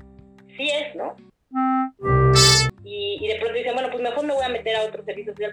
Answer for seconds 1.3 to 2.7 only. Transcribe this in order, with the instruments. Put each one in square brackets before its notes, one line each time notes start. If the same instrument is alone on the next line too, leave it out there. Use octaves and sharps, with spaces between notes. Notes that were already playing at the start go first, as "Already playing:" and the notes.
[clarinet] C4
[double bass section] C2 B2 [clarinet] G4
[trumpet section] A4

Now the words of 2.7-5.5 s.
Y, de pronto dicen, bueno, pues mejor me voy a meter a otro servicio social